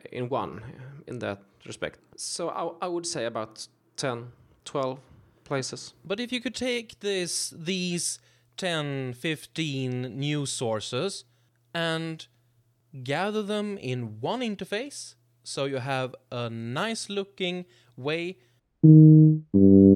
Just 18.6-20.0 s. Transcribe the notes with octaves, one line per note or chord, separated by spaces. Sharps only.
D#3
G2